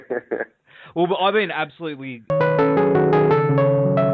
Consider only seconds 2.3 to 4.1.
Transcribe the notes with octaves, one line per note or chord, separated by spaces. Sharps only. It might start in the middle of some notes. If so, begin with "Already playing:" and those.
Already playing: D#3 C#5
D#3 B4
C#4 A4
F#3 G#4
D#3 F#4
D#3 G#4
C#3 A4
C#3
C#5
C#4
F#3
E5